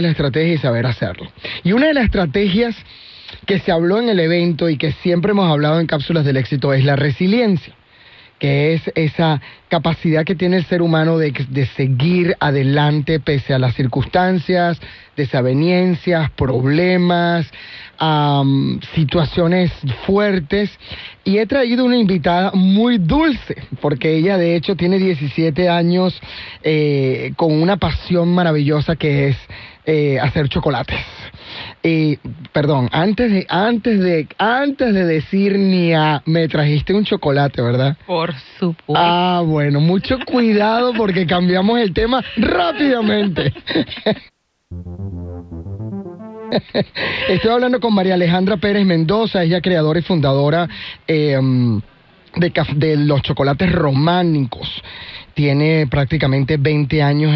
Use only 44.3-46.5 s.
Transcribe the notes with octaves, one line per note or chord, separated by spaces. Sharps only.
F2
F2
G2
F2
E2
G2
A2
G3
F3
A3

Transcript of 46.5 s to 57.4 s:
Estoy hablando con María Alejandra Pérez Mendoza, ella creadora y fundadora eh, de, de los chocolates románicos. Tiene prácticamente 20 años